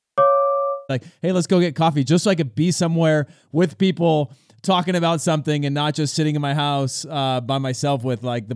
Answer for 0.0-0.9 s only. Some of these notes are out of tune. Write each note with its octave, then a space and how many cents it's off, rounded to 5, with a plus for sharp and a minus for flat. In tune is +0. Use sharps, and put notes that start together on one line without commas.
C#5 +0 F5 +0 D6 +0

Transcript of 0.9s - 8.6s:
like, hey, let's go get coffee, just so I could be somewhere with people talking about something and not just sitting in my house uh, by myself with like the